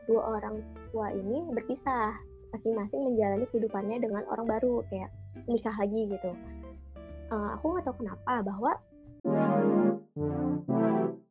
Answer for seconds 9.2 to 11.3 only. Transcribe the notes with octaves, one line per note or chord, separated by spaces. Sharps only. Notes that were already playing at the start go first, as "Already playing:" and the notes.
D#3 G3 G#3 A#3 C#4 F4
F2 D3
C3 E3 F#3 A3 E4 G4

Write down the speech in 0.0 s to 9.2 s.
dua orang tua ini berpisah masing-masing menjalani kehidupannya dengan orang baru kayak nikah lagi gitu uh, aku nggak tahu kenapa bahwa